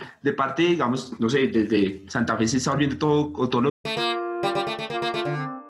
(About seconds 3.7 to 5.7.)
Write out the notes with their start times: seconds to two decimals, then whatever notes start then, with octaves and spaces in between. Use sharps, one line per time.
3.85 A3
3.96 A#3 F4
4.43 G3
4.55 G3
4.67 A3
4.79 A3
4.89 A#3 F4
5.02 A#3
5.13 A3 F4
5.25 D3
5.36 C4